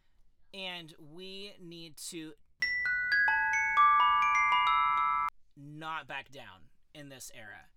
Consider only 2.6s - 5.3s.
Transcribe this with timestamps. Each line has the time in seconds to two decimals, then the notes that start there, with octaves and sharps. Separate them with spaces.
2.62 B6
2.85 F#6
3.12 G#6
3.28 A5
3.53 C#7
3.77 D6
4.00 B5
4.22 D7
4.35 C7
4.52 B5
4.67 E6
4.97 E6